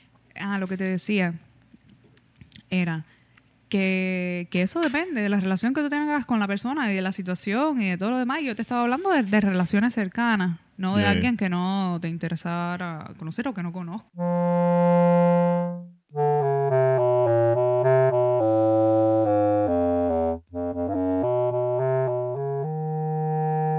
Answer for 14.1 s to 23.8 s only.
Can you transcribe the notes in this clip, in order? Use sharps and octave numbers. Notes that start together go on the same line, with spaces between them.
F3
D3
C#3
C3
B2
A#2
B2
C3
B2
A2
G#2
F2
E2
F2
F2
G2
F#2
B2
B2
C3
B2
C#3
D#3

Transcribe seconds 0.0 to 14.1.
Ah, lo que te decía era que, que eso depende de la relación que tú tengas con la persona y de la situación y de todo lo demás. Y yo te estaba hablando de, de relaciones cercanas, no de Yeah. alguien que no te interesara conocer o que no conozco.